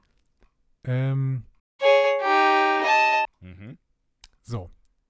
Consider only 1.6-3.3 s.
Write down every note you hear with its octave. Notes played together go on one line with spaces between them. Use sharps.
G#4 C#5
D#4 G4
D#5 A5